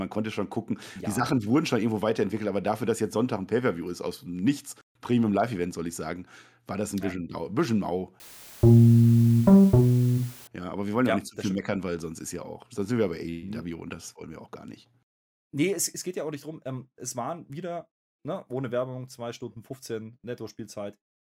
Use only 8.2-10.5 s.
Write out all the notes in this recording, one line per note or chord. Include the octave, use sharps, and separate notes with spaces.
A#2
G3
B2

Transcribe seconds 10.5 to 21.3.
Ja, aber wir wollen ja, ja nicht zu viel meckern, weil sonst ist ja auch. Sonst sind wir bei AEW und das wollen wir auch gar nicht. Nee, es, es geht ja auch nicht drum. Ähm, es waren wieder, ne, ohne Werbung, 2 Stunden 15 Netto-Spielzeit.